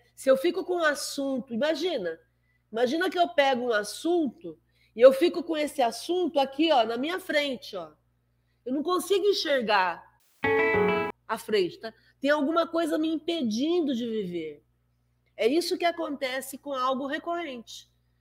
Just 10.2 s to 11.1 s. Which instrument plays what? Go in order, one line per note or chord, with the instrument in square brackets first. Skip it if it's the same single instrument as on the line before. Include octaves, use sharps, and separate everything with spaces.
[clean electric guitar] C#4 [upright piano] A4
[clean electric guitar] E4
[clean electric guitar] F#3 [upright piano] G#4
[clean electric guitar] E4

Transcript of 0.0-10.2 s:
Se eu fico com um assunto, imagina, imagina que eu pego um assunto e eu fico com esse assunto aqui, ó, na minha frente, ó. Eu não consigo enxergar